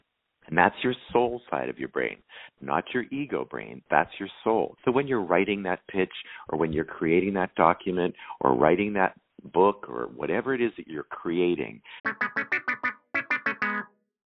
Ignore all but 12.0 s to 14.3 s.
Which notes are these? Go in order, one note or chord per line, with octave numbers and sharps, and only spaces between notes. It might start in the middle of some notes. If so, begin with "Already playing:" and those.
A3 C#4
G#3 B3
A3 C#4
D4 F#4
B3 D4
B3 D4
C#4 E4
B3 D4
A3 C#4
G#3 B3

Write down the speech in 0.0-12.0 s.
And that's your soul side of your brain, not your ego brain. That's your soul. So when you're writing that pitch or when you're creating that document or writing that book or whatever it is that you're creating,